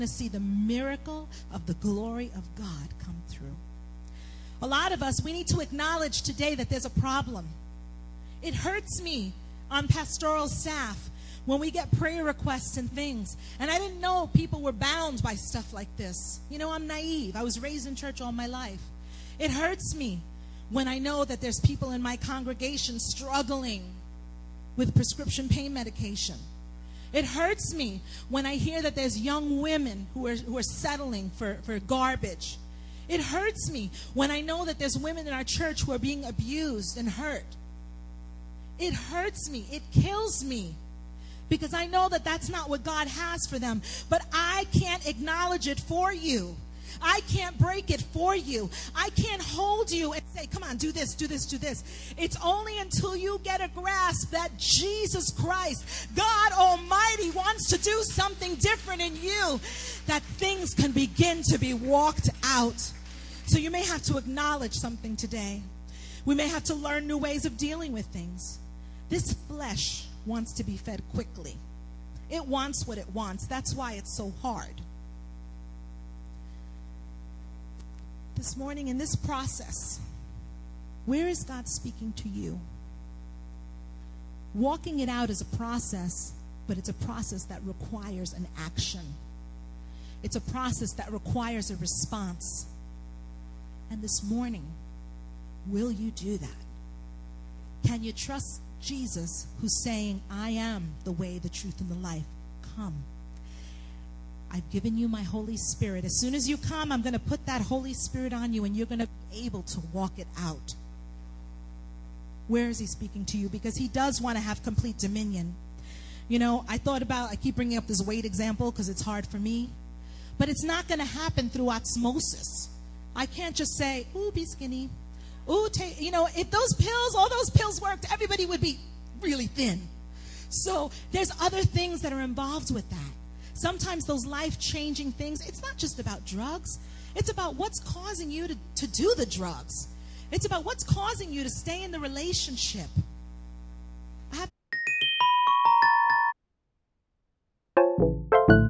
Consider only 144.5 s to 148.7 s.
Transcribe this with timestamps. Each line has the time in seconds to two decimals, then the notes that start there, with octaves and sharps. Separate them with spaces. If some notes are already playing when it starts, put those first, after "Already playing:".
144.73 A#6
144.87 D#7
145.01 G7
145.21 B5
145.47 C#6
145.65 A#5
145.82 A6
146.10 A6
147.77 F4 C5 C#5 G#5 A5
147.98 A#1 C#3 E3
148.32 A4 C5 E5 F5 C6
148.48 A#1 A2 D3 A3 F#6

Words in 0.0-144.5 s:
to see the miracle of the glory of God come through. A lot of us, we need to acknowledge today that there's a problem. It hurts me on pastoral staff when we get prayer requests and things. And I didn't know people were bound by stuff like this. You know, I'm naive. I was raised in church all my life. It hurts me when I know that there's people in my congregation struggling with prescription pain medication. It hurts me when I hear that there's young women who are, who are settling for, for garbage. It hurts me when I know that there's women in our church who are being abused and hurt. It hurts me. It kills me because I know that that's not what God has for them. But I can't acknowledge it for you. I can't break it for you. I can't hold you and say, come on, do this, do this, do this. It's only until you get a grasp that Jesus Christ, God Almighty, wants to do something different in you that things can begin to be walked out. So you may have to acknowledge something today. We may have to learn new ways of dealing with things. This flesh wants to be fed quickly. It wants what it wants. That's why it's so hard. This morning in this process, where is God speaking to you? Walking it out is a process, but it's a process that requires an action. It's a process that requires a response. And this morning, will you do that? Can you trust Jesus who's saying, I am the way, the truth, and the life? Come. I've given you my Holy Spirit. As soon as you come, I'm going to put that Holy Spirit on you and you're going to be able to walk it out. Where is He speaking to you? Because He does want to have complete dominion. You know, I thought about, I keep bringing up this weight example because it's hard for me, but it's not going to happen through osmosis. I can't just say, ooh, be skinny. Ooh, ta- you know, if those pills, all those pills worked, everybody would be really thin. So there's other things that are involved with that. Sometimes those life changing things, it's not just about drugs, it's about what's causing you to, to do the drugs. It's about what's causing you to stay in the relationship. I have